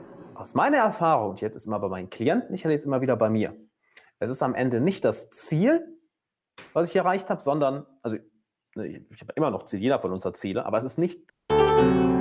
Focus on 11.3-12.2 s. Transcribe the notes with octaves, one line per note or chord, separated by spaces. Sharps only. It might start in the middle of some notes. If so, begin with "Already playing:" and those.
D2 A4
G4
A4
C3 F#3 C4 F#4